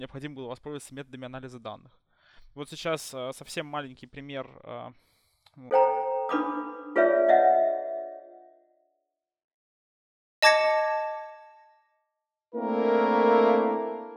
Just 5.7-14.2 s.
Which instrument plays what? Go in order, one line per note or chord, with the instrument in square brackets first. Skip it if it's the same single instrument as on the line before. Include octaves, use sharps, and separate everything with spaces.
[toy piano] A4 C5 G5 A#5
D4 B4 B5 D6 D#6
F4 G#4 B4 C#5 D5 E5
D#5 E5 F#5
[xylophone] D#5 A5 D6 G#6 A#6 C#7
[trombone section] A3 A#3 C4 D4 E4 A#4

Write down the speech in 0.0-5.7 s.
необходимо было воспользоваться методами анализа данных. Вот сейчас э, совсем маленький пример, э,